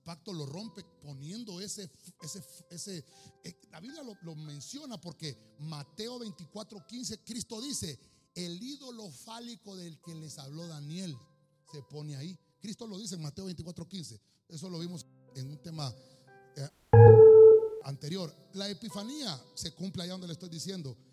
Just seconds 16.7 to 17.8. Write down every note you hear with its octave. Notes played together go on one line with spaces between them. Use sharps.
A2 A#4 G#5
A4